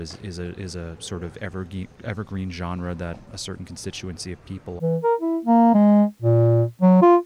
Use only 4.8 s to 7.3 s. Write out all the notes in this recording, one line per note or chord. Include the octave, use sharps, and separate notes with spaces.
E3
A#4
E4
A#3
G#3
A#2
F#3
F4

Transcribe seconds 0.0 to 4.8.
is, is a is a sort of evergreen evergreen genre that a certain constituency of people